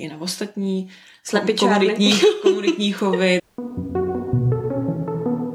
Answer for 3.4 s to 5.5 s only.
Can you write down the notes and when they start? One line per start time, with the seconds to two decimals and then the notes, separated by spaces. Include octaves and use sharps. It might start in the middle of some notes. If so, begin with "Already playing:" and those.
3.58 B3
3.77 F#2
3.95 F#4
4.15 B3
4.33 B2
4.52 A4
4.70 C#4
4.88 E3
5.08 A4
5.26 B3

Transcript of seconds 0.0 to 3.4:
i na ostatní Slepičárny. komunitní, komunitní chovy,